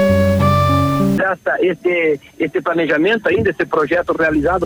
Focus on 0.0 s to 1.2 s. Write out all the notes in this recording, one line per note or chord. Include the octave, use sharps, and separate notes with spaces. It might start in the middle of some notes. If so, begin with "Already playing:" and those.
Already playing: G3 C#5
F#2
C#3 D5
C#4
G3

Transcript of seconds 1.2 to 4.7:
essa, esse, esse planejamento ainda, esse projeto realizado